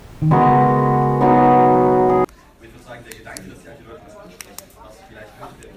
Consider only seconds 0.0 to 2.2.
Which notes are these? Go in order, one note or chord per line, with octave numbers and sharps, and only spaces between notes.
D#3
C#3 G#3 B3 F#4 A#4
F#3 B3 D#4 F#4
G#4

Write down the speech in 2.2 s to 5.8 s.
Aber ich würde sagen, der Gedanke, dass die Antideutschen das ansprechen, was vielleicht gemacht werden